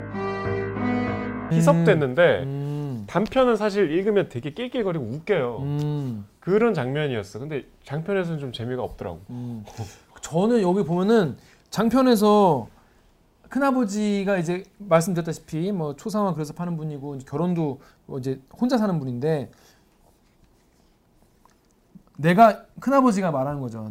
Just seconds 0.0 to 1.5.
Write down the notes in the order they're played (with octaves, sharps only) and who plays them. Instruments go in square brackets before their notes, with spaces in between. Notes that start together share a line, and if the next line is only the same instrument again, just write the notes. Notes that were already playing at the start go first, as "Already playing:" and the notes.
Already playing: [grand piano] G#1 D4
[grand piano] G3 [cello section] G4
[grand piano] G#1
[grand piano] G#2 [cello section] B3
[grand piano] G#1